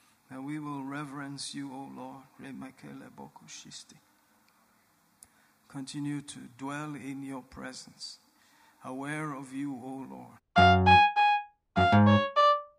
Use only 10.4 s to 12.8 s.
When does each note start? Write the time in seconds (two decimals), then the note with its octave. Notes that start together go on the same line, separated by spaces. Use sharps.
10.56 F#2 F5
10.87 G#5
11.17 G#5
11.77 F#2 F5
11.92 G#2
12.07 C#5
12.36 D5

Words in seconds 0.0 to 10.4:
That we will reverence you, O Lord. Continue to dwell in your presence. Aware of you, O Lord.